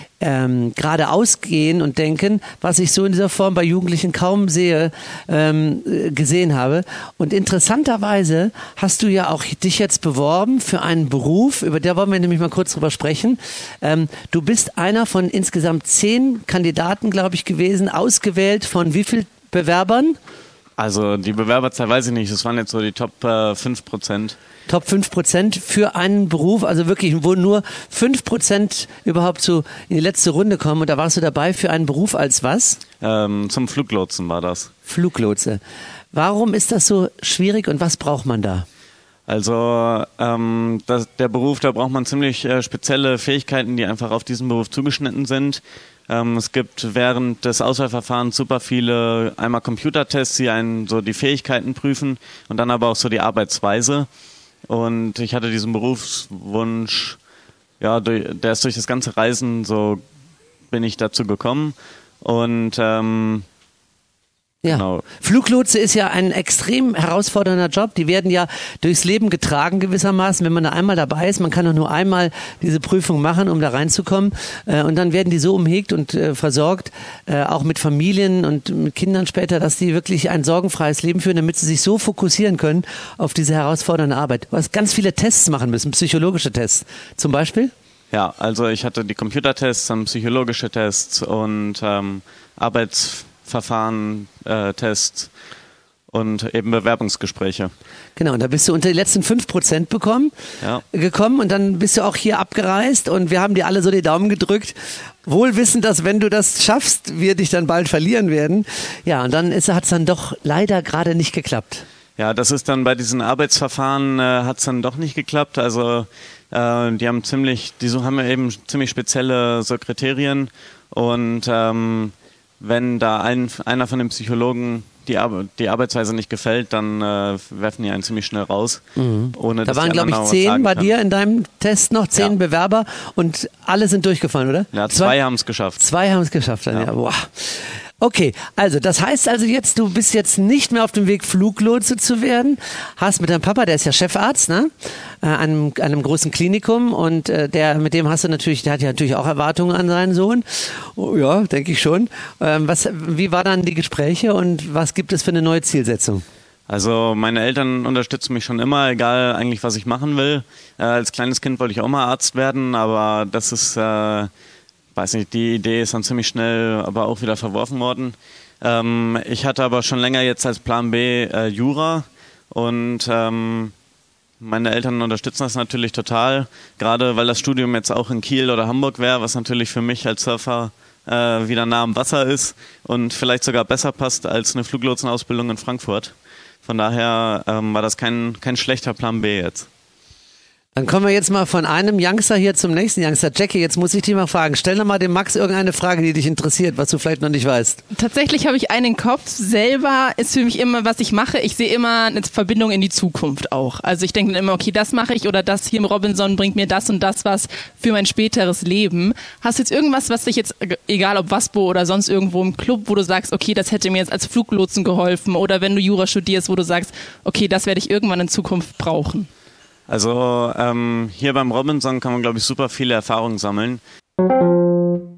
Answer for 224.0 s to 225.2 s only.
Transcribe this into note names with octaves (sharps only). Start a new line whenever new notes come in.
F#3
C4
F3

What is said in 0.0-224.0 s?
ähm, geradeaus gehen und denken, was ich so in dieser Form bei Jugendlichen kaum sehe, ähm, äh, gesehen habe. Und interessanterweise hast du ja auch dich jetzt beworben für einen Beruf, über der wollen wir nämlich mal kurz drüber sprechen. Ähm, du bist einer von insgesamt zehn Kandidaten, glaube ich, gewesen, ausgewählt von wie viel Bewerbern? Also die Bewerberzahl weiß ich nicht, das waren jetzt so die Top äh, 5 Prozent. Top 5 Prozent für einen Beruf, also wirklich, wo nur 5 Prozent überhaupt so in die letzte Runde kommen. Und da warst du dabei für einen Beruf als was? Ähm, zum Fluglotsen war das. Fluglotse. Warum ist das so schwierig und was braucht man da? Also ähm, das, der Beruf, da braucht man ziemlich äh, spezielle Fähigkeiten, die einfach auf diesen Beruf zugeschnitten sind. Ähm, es gibt während des Auswahlverfahrens super viele einmal Computertests, die einen so die Fähigkeiten prüfen und dann aber auch so die Arbeitsweise. Und ich hatte diesen Berufswunsch, ja, durch, der ist durch das ganze Reisen so bin ich dazu gekommen. Und ähm, Ja. Genau. Fluglotse ist ja ein extrem herausfordernder Job. Die werden ja durchs Leben getragen gewissermaßen, wenn man da einmal dabei ist. Man kann doch nur einmal diese Prüfung machen, um da reinzukommen. Äh, Und dann werden die so umhegt und äh, versorgt, äh, auch mit Familien und mit Kindern später, dass die wirklich ein sorgenfreies Leben führen, damit sie sich so fokussieren können auf diese herausfordernde Arbeit. Hast ganz viele Tests machen müssen, psychologische Tests. Zum Beispiel? Ja, also ich hatte die Computertests, dann psychologische Tests und ähm, Arbeitsverfahren äh, Tests und eben Bewerbungsgespräche. Genau, und da bist du unter die letzten 5% bekommen, Ja. gekommen und dann bist du auch hier abgereist und wir haben dir alle so die Daumen gedrückt, wohl wissend, dass wenn du das schaffst, wir dich dann bald verlieren werden. Ja, und dann hat es dann doch leider gerade nicht geklappt. Ja, das ist dann bei diesen Arbeitsverfahren äh, hat es dann doch nicht geklappt. Also äh, die haben ziemlich, die so haben ja eben ziemlich spezielle so Kriterien und ähm, wenn da ein, einer von den Psychologen die, Ar die Arbeitsweise nicht gefällt, dann äh, werfen die einen ziemlich schnell raus. Ohne, Da waren, glaube ich, zehn bei dir in deinem Test noch, zehn Ja. Bewerber und alle sind durchgefallen, oder? Ja, zwei haben es geschafft. Zwei haben es geschafft dann, ja. Boah. Okay, also das heißt also jetzt, du bist jetzt nicht mehr auf dem Weg, Fluglotse zu werden. Hast mit deinem Papa, der ist ja Chefarzt, ne? Äh, einem, einem großen Klinikum und äh, der, mit dem hast du natürlich, der hat ja natürlich auch Erwartungen an seinen Sohn. Oh, ja, denke ich schon. Ähm, was, wie war dann die Gespräche und was gibt es für eine neue Zielsetzung? Also meine Eltern unterstützen mich schon immer, egal eigentlich was ich machen will. Äh, als kleines Kind wollte ich auch mal Arzt werden, aber das ist, äh, weiß nicht, die Idee ist dann ziemlich schnell aber auch wieder verworfen worden. Ähm, ich hatte aber schon länger jetzt als Plan B äh, Jura und ähm, meine Eltern unterstützen das natürlich total, gerade weil das Studium jetzt auch in Kiel oder Hamburg wäre, was natürlich für mich als Surfer äh, wieder nah am Wasser ist und vielleicht sogar besser passt als eine Fluglotsenausbildung in Frankfurt. Von daher ähm, war das kein, kein schlechter Plan B jetzt. Dann kommen wir jetzt mal von einem Youngster hier zum nächsten Youngster. Jackie, jetzt muss ich dich mal fragen. Stell doch mal dem Max irgendeine Frage, die dich interessiert, was du vielleicht noch nicht weißt. Tatsächlich habe ich einen Kopf. Selber ist für mich immer, was ich mache, ich sehe immer eine Verbindung in die Zukunft auch. Also ich denke immer, okay, das mache ich oder das hier im Robinson bringt mir das und das was für mein späteres Leben. Hast du jetzt irgendwas, was dich jetzt, egal ob Waspo oder sonst irgendwo im Club, wo du sagst, okay, das hätte mir jetzt als Fluglotsen geholfen oder wenn du Jura studierst, wo du sagst, okay, das werde ich irgendwann in Zukunft brauchen? Also ähm, hier beim Robinson kann man, glaube ich, super viele Erfahrungen sammeln.